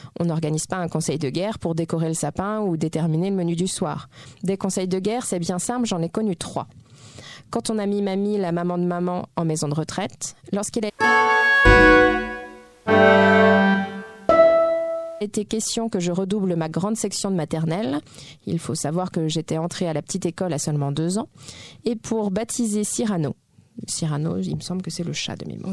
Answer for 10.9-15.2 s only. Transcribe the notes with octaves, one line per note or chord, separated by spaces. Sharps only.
B3 A4 C#5
C#5
A3 D#4 F#4 B4
G2 G3 A3
E5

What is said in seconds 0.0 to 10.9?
On n'organise pas un conseil de guerre pour décorer le sapin ou déterminer le menu du soir. Des conseils de guerre, c'est bien simple, j'en ai connu trois. Quand on a mis mamie, la maman de maman, en maison de retraite, lorsqu'il a